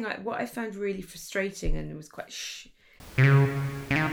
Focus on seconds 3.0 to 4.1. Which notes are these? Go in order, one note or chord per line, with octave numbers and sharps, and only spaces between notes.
C3
C#3
C#3
D#3